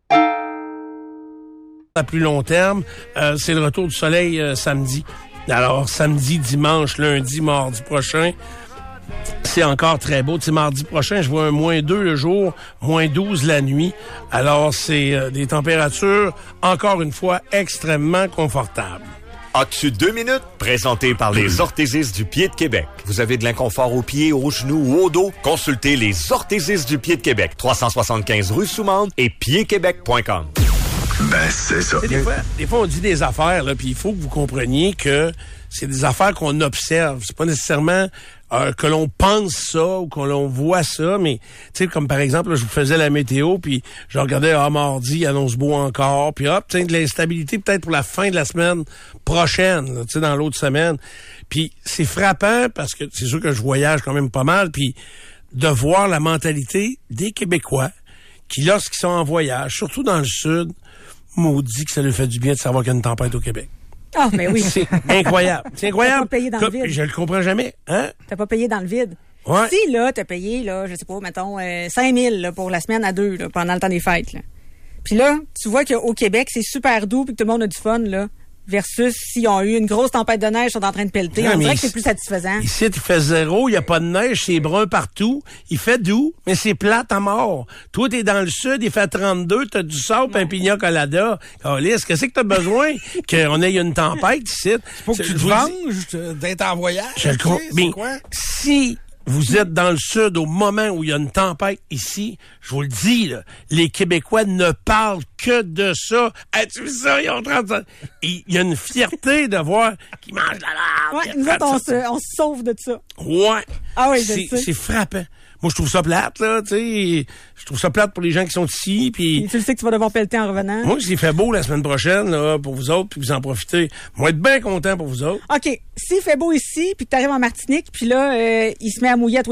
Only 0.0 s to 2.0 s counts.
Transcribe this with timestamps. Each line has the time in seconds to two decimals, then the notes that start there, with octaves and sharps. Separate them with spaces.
0.10 D#4 A4 F5 G5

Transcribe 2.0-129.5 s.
à plus long terme, euh, c'est le retour du soleil euh, samedi. Alors, samedi, dimanche, lundi, mardi prochain, c'est encore très beau. Tu mardi prochain, je vois un moins 2 le jour, moins 12 la nuit. Alors, c'est des températures, encore une fois, extrêmement confortables. As-tu deux minutes? Présenté par les orthésistes du pied de Québec. Vous avez de l'inconfort aux pieds, aux genoux ou au dos? Consultez les orthésistes du pied de Québec. 375 rue Soumande et piedquebec.com. Ben, c'est ça. Des fois, des fois, on dit des affaires, là, puis il faut que vous compreniez que c'est des affaires qu'on observe. C'est pas nécessairement euh, que l'on pense ça ou que l'on voit ça, mais tu sais, comme par exemple, je vous faisais la météo, puis je regardais, ah, mardi, annonce beau encore, puis hop, sais, de l'instabilité peut-être pour la fin de la semaine prochaine, tu sais, dans l'autre semaine. Puis c'est frappant parce que c'est sûr que je voyage quand même pas mal, puis de voir la mentalité des Québécois qui, lorsqu'ils sont en voyage, surtout dans le sud, maudit que ça leur fait du bien de savoir qu'il y a une tempête au Québec. Ah, mais oui. C'est incroyable. C'est incroyable. T'as pas payé dans le vide. Je le comprends jamais. Hein? T'as pas payé dans le vide. Ouais. Si, là, t'as payé, là, je sais pas, mettons, euh, 5 000 là, pour la semaine à deux, là, pendant le temps des fêtes, là. Puis là, tu vois qu'au Québec, c'est super doux puis que tout le monde a du fun, là, versus s'ils ont eu une grosse tempête de neige, ils sont en train de pelleter. Ouais, On dirait que c'est plus satisfaisant. Ici, il fait zéro, il n'y a pas de neige, c'est brun partout. Il fait doux, mais c'est plate à mort. Toi, t'es dans le sud, il fait 32, t'as du sable, un pignon colada. Alice, qu'est-ce que t'as besoin? Qu'on ait une tempête ici? Faut que tu te venges euh, d'être en voyage. Je crois. c'est Mais quoi? si vous êtes dans le sud au moment où il y a une tempête ici, je vous le dis, là, les Québécois ne parlent que de ça. As-tu vu ça? Ils ont 30 ans. Il y a une fierté de voir qu'ils mangent de la. Ouais, nous autres, on se, on se sauve de ça. Ouais. Ah oui, je c'est, sais. c'est frappant. Moi, je trouve ça plate, là, tu sais. Je trouve ça plate pour les gens qui sont ici, puis... Tu le sais que tu vas devoir pelleter en revenant. Moi, s'il fait beau la semaine prochaine, là, pour vous autres, puis vous en profitez, moi, être bien content pour vous autres. OK, s'il fait beau ici, puis que t'arrives en Martinique, puis là, euh, il se met à mouiller à tous